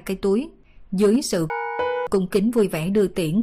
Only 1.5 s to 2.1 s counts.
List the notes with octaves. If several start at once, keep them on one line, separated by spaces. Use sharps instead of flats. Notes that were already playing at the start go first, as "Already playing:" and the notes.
Already playing: A#4 G#5 B5 F#6 C#7
B4